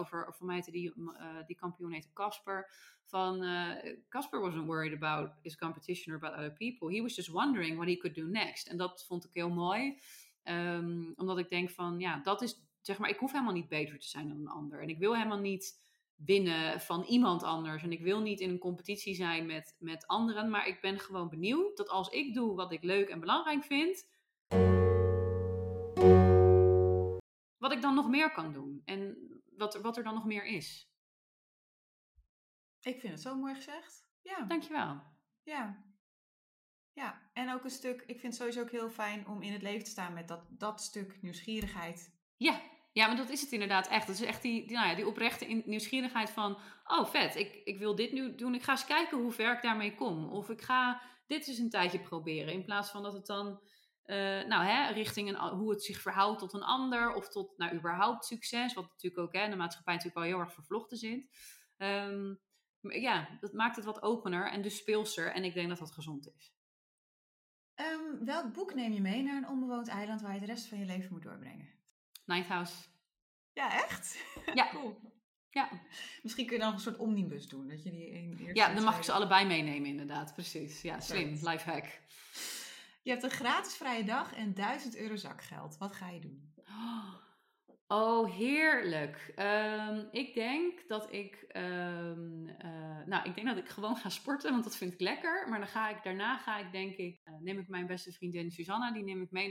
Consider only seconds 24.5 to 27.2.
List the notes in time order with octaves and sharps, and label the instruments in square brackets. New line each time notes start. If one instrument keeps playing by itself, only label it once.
[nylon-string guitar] F#2 A3
F#2 F#4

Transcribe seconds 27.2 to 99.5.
wat ik dan nog meer kan doen en wat, wat er dan nog meer is. Ik vind het zo mooi gezegd. Ja. Dankjewel. Ja. Ja, en ook een stuk, ik vind het sowieso ook heel fijn om in het leven te staan met dat, dat stuk nieuwsgierigheid. Ja, ja, maar dat is het inderdaad echt. Dat is echt die, nou ja, die oprechte nieuwsgierigheid van... oh, vet, ik, ik wil dit nu doen. Ik ga eens kijken hoe ver ik daarmee kom. Of ik ga dit eens een tijdje proberen. In plaats van dat het dan... Uh, nou, hè, richting een, hoe het zich verhoudt tot een ander... of tot, nou, überhaupt succes. Wat natuurlijk ook hè, de maatschappij natuurlijk wel heel erg vervlochten zit. Um, ja, dat maakt het wat opener en dus speelser. En ik denk dat dat gezond is. Um, welk boek neem je mee naar een onbewoond eiland... waar je de rest van je leven moet doorbrengen? Ninth House. Ja, echt? Ja. cool. Ja. Misschien kun je dan een soort omnibus doen. Dat je die een Ja, dan mag ik ze allebei meenemen inderdaad. Precies. Ja, slim. Lifehack. Je hebt een gratis vrije dag en 1000 euro zakgeld. Wat ga je doen? Oh, heerlijk. Um, ik denk dat ik, um, uh, nou, ik denk dat ik gewoon ga sporten, want dat vind ik lekker. Maar dan ga ik, daarna ga ik denk ik, uh, neem ik mijn beste vriendin Susanna, die neem ik mee.